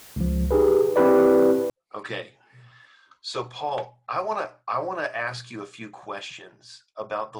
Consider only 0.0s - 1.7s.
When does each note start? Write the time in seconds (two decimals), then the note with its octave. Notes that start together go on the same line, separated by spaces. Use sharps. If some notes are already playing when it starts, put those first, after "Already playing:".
0.16 C#2 F3
0.51 D#4 G4 G#4 B4
0.96 C4 E4 G4 B4 D5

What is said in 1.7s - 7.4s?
okay so Paul, I want to I want to ask you a few questions about the